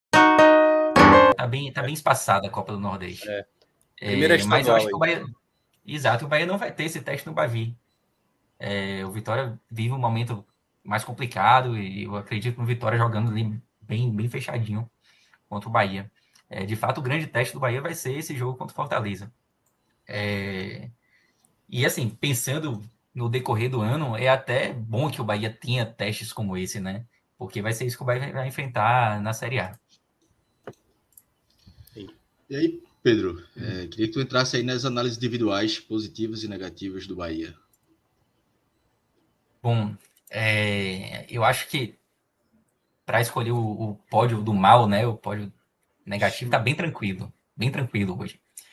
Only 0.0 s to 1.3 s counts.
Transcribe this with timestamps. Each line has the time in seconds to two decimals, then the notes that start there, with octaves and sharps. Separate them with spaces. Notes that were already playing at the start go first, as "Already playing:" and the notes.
0.13 D#4 F#4
0.39 D#4 D#5
0.96 E2 G2 C#4 D4
1.12 C5 C6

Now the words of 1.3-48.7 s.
Tá bem, tá bem espaçada a Copa do Nordeste. É. Primeira é, mas eu acho que o Bahia. Exato, o Bahia não vai ter esse teste no Bavi. É, o Vitória vive um momento mais complicado e eu acredito no Vitória jogando ali bem, bem fechadinho contra o Bahia. É, de fato, o grande teste do Bahia vai ser esse jogo contra o Fortaleza. É... E assim, pensando no decorrer do ano, é até bom que o Bahia tenha testes como esse, né? Porque vai ser isso que o Bahia vai enfrentar na Série A. E aí, Pedro, é, queria que tu entrasse aí nas análises individuais positivas e negativas do Bahia. Bom, é, eu acho que para escolher o, o, pódio do mal, né? O pódio negativo tá bem tranquilo, bem tranquilo hoje